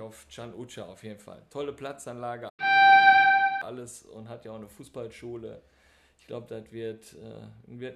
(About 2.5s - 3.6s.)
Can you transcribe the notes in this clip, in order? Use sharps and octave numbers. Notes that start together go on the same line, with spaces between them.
G5